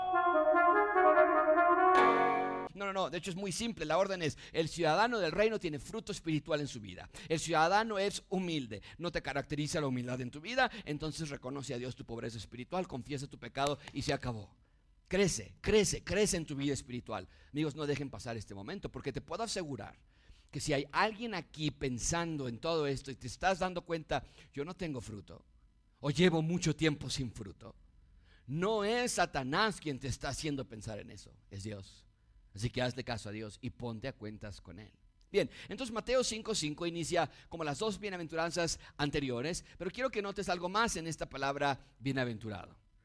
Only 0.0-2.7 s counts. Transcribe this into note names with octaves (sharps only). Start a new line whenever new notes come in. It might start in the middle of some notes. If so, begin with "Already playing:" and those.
Already playing: F#4
F4
D#4
F4
G#4
F#4
D#4
F4
F4
D#4
F4
F4
F#4
C#3 F#3 A#3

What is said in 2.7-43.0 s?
No, no, no, de hecho es muy simple, la orden es, el ciudadano del reino tiene fruto espiritual en su vida, el ciudadano es humilde, no te caracteriza la humildad en tu vida, entonces reconoce a Dios tu pobreza espiritual, confiesa tu pecado y se acabó. Crece, crece, crece en tu vida espiritual. Amigos, no dejen pasar este momento, porque te puedo asegurar que si hay alguien aquí pensando en todo esto y te estás dando cuenta, yo no tengo fruto, o llevo mucho tiempo sin fruto, no es Satanás quien te está haciendo pensar en eso, es Dios. Así que hazle caso a Dios y ponte a cuentas con Él. Bien, entonces Mateo 5.5 inicia como las dos bienaventuranzas anteriores, pero quiero que notes algo más en esta palabra bienaventurado.